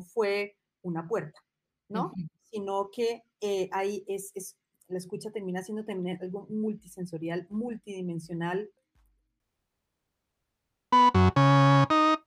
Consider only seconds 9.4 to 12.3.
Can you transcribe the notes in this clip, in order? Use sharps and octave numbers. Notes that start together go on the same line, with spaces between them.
B3
F#2
C#3
D#4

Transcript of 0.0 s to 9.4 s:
fue una puerta, ¿no? Sino que eh, ahí es, es, la escucha termina siendo también algo multisensorial, multidimensional,